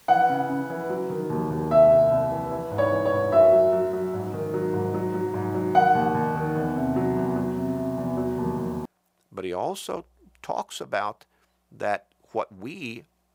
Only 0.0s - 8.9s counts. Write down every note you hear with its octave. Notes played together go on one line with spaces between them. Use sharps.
E3 F#5
C#3
C#3
E3
F#3
D#3
D#2
D#2
C2 E5
C2
C2
E3
E3
G#2
C#5
E3
C#5
G#2
F#2 E5
F#3
F#3
F#3
G#2
D#3
F#3
G#2
F#3
F#3
G#2
F#3
D#3 F#5
D#2
D#2
D#3
E2
C3
F#3
E2
F#3
C3
C3
E2
F#3
D#2
D#2